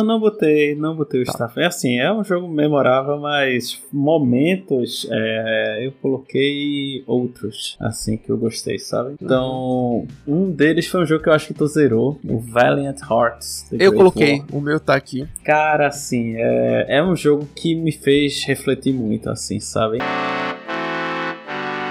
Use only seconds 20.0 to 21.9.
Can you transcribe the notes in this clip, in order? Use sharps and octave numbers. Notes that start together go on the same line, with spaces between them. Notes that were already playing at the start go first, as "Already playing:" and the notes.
Already playing: C3 F#3 A3 D4 F#4
E3 A3 C4 F#4
D3 G3 B3 F#4